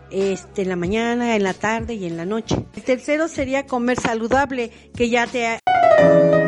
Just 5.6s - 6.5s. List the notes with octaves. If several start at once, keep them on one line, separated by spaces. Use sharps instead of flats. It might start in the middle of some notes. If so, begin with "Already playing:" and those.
F#5
F5
E5
D#5
F2 C#3 E3 D5
D#5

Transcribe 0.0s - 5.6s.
este, en la mañana, en la tarde y en la noche. El tercero sería comer saludable, que ya, te,